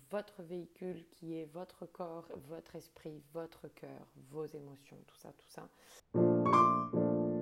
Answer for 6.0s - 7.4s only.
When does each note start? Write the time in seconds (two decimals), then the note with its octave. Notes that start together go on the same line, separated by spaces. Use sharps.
6.14 A#2 F3 A3 D4
6.46 C#6
6.53 C6 D6
6.93 A#2 F3 A3 D4